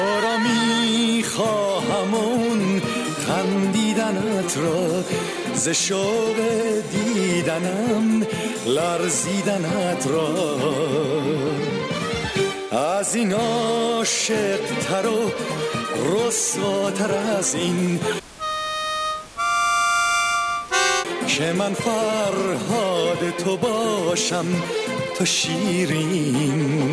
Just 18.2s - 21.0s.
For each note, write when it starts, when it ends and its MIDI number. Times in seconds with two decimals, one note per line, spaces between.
18.41 19.21 75
19.38 20.63 77
19.38 20.63 86
20.71 21.01 66
20.71 21.01 67
20.71 21.01 72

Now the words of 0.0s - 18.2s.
را می‌خواهم اون خندیدنت را. ز شوق دیدنم لرزیدنت را. از این عاشق تر و رسواتر از این